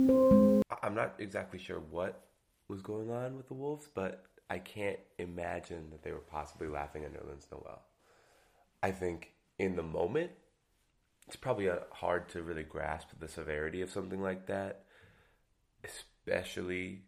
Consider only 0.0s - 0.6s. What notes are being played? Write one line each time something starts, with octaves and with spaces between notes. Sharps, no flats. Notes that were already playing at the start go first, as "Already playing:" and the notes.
Already playing: C4
C5
G#3